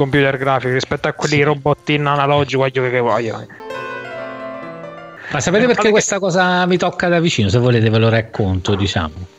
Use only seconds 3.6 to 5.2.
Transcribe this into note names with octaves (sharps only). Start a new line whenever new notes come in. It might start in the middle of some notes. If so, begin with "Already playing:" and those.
Already playing: A3 C4 A4
C5
B2 B4
B4
C5
F5
E5
A3 C4 D5
E5
D5
E3 E5
D5
F5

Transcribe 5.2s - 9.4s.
Ma sapete perché questa cosa mi tocca da vicino? Se volete ve lo racconto, diciamo.